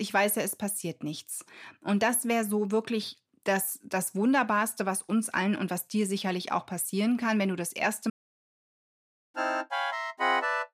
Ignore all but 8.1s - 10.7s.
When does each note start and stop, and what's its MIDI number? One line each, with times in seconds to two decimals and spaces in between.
9.36 9.60 60
9.36 9.60 63
9.36 9.60 64
9.36 9.60 72
9.36 9.60 81
9.36 9.60 89
9.71 9.90 73
9.71 9.90 77
9.71 9.90 79
9.71 9.90 80
9.71 9.90 83
9.92 10.10 76
9.92 10.10 82
9.92 10.10 84
10.20 10.39 60
10.20 10.39 65
10.20 10.39 68
10.20 10.39 75
10.20 10.39 78
10.20 10.39 83
10.42 10.62 71
10.42 10.62 74
10.42 10.62 76
10.42 10.62 81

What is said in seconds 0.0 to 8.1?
Ich weiß ja, es passiert nichts. Und das wäre so wirklich das, das Wunderbarste, was uns allen und was dir sicherlich auch passieren kann, wenn du das erste